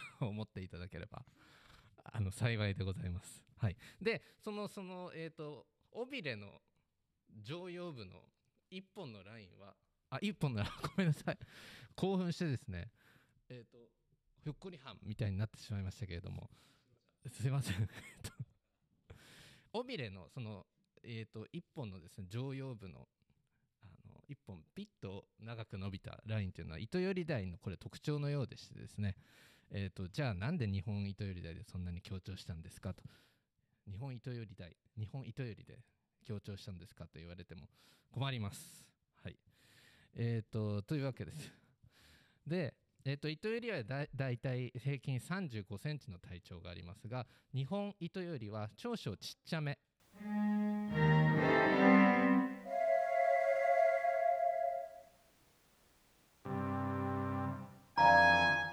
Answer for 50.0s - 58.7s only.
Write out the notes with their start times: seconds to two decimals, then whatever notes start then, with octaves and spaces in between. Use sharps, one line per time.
50.16 G#3
50.90 D#2 D#3 A#4
51.36 E3 C#4 D#4 G4 A4 C5
51.70 G3 B3 C4
52.64 C#5 E5 F5
56.45 G2 C3
57.98 F2 D3 E3 D5 F5 G#5 A#5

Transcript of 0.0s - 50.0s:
を持 っていただければ。あの幸いでございます。はい、でそのそのえっ、ー、と尾びれの上葉部の 1本のラインは？あ1本なら ごめんなさい。興奮してですね。えっ、ー、とひょっこりはんみたいになってしまいましたけれども。すいません。尾びれのその えーと、1本のですね上葉部の あの1本ピッと長く伸びたラインというのは糸より台のこれ特徴のようでしてですね えーと、じゃあなんで日本糸より台でそんなに強調したんですかと日本糸より台日本糸よりで強調したんですかと言われても困ります。はいえーと、というわけです。で、えーと、糸よりはだだいたい平均35センチの体長がありますが日本糸よりは長所ちっちゃめ